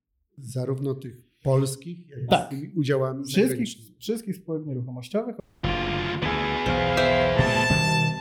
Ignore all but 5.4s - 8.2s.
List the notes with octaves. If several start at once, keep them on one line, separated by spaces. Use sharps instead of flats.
F#1 D2 D3 F4
D2 D3 B3 G#4
B1 E2 C5 F5
C5 E5 G5
A#2 G#3 A#3 A5
B2 D#3 G3